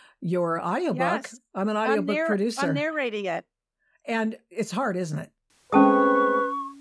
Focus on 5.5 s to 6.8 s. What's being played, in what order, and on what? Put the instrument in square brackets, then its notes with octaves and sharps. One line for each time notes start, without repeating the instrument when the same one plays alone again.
[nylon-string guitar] G#3 A3 C4 [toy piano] C#4 A5 D#6 [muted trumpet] B4 [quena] C#6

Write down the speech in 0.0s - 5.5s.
your audiobook. Yes. I'm an audiobook I'm narr- producer, I'm narrating it. and it's hard, isn't it?